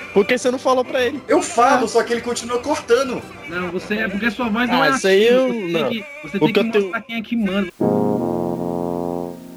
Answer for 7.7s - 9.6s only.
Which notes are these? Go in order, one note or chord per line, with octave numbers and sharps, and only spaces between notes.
G#2 C3 F3 A#3 D#4
F2
F2